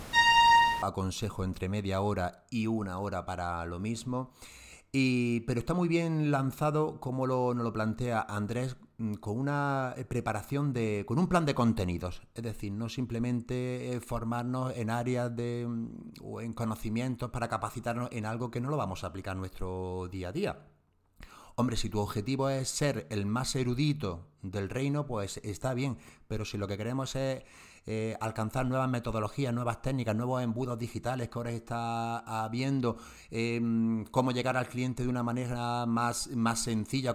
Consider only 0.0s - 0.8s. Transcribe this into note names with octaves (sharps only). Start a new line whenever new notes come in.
A#5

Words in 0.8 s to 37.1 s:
aconsejo entre media hora y una hora para lo mismo pero está muy bien lanzado, como lo, nos lo plantea Andrés, con una eh, preparación de. con un plan de contenidos. Es decir, no simplemente eh, formarnos en áreas de. Mm, o en conocimientos para capacitarnos en algo que no lo vamos a aplicar nuestro día a día. Hombre, si tu objetivo es ser el más erudito del reino, pues está bien, pero si lo que queremos es eh, alcanzar nuevas metodologías, nuevas técnicas, nuevos embudos digitales que ahora está habiendo, em, cómo llegar al cliente de una manera más, más sencilla,